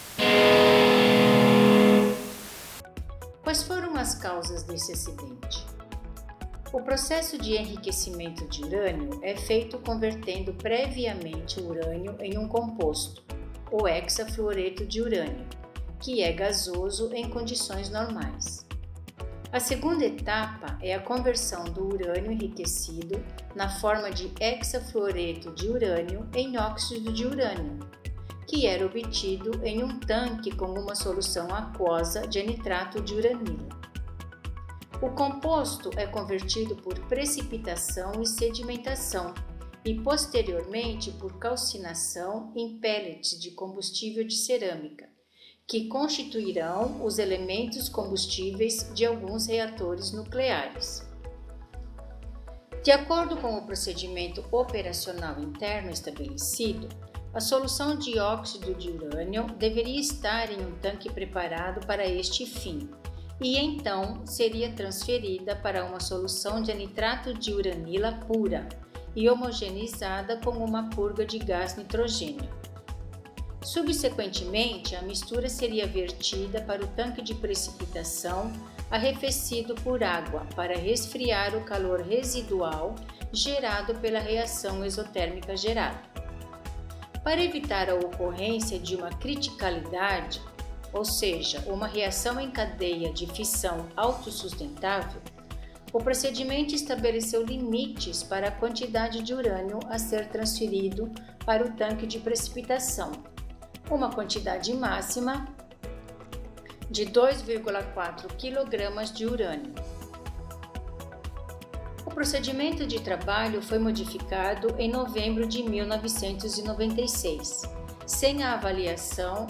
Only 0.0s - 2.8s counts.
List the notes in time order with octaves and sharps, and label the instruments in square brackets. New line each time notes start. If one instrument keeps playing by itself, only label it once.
[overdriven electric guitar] G#3 B3